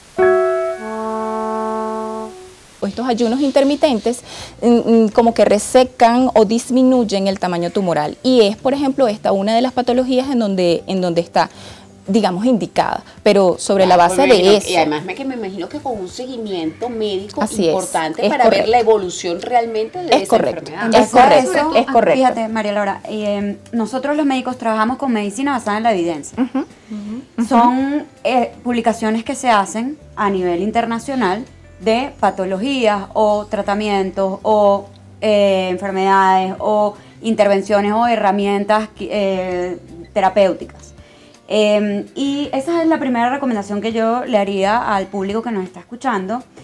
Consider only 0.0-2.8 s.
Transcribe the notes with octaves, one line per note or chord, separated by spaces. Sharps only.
F#4 E5 G#6
A3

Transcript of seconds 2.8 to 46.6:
o estos ayunos intermitentes, mm, mm, como que resecan o disminuyen el tamaño tumoral. Y es, por ejemplo, esta una de las patologías en donde, en donde está digamos indicada, pero sobre la Ah, base de eso. Y además me, que me imagino que con un seguimiento médico Así importante es para ver la evolución realmente de Es esa correcto. enfermedad. Es correcto, eso, es correcto. Fíjate, María Laura, eh, nosotros los médicos trabajamos con medicina basada en la evidencia. Son eh, publicaciones que se hacen a nivel internacional de patologías o tratamientos o eh, enfermedades o intervenciones o herramientas eh, terapéuticas. Eh, y esa es la primera recomendación que yo le haría al público que nos está escuchando,